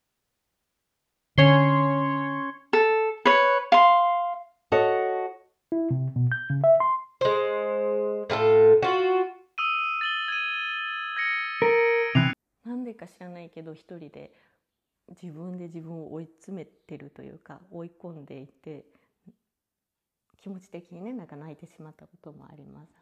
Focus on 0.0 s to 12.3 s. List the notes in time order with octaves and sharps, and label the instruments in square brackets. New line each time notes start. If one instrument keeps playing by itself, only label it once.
[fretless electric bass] D3 [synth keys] C#4 C#5 C6
[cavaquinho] A4
B4 C#5
F5 C6
[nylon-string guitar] F#4 A4 C#5 D#5
[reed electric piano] E4
C3
B2
G6
C#3
E5
C6
[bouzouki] G#3 C5
A2 F4 G#4 A4
F4 F#4
[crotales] D#6 E6 D#7
A6 F#7 G7
G#6 D#7
G#6 A#6 C#7
[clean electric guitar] A#4 [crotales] D7
[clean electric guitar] C3 E3 [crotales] F#6 C7 F7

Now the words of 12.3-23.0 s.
うなんでか知らないけど一人で自分で自分を追い詰めてるというか追い込んでいて気持ち的にねなんか泣いてしまったこともあります。